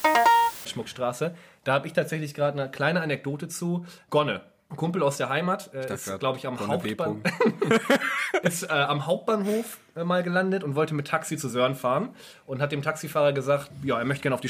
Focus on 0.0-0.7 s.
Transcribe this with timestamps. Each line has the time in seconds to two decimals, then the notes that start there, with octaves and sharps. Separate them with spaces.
0.04 D#4
0.15 A#3
0.26 A#4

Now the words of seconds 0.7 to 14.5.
Schmuckstraße. Da habe ich tatsächlich gerade eine kleine Anekdote zu. Gonne, ein Kumpel aus der Heimat, äh, ist, glaube ich, am, Gonne W. Hauptbahn ist äh, am Hauptbahnhof äh, mal gelandet und wollte mit Taxi zu Sören fahren und hat dem Taxifahrer gesagt, ja, er möchte gerne auf die